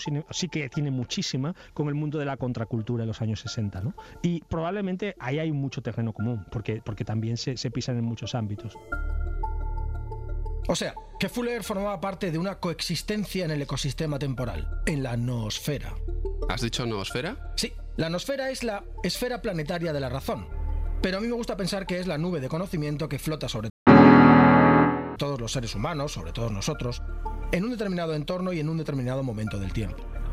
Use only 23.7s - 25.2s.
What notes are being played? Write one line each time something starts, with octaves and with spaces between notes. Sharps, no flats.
E2 B2 D3 G#3 C#4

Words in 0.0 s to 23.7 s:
sí, sí que tiene muchísima, con el mundo de la contracultura de los años 60. ¿no? Y probablemente ahí hay mucho terreno común, porque, porque también se, se pisan en muchos ámbitos. O sea, que Fuller formaba parte de una coexistencia en el ecosistema temporal, en la noosfera. ¿Has dicho noosfera? Sí, la noosfera es la esfera planetaria de la razón. Pero a mí me gusta pensar que es la nube de conocimiento que flota sobre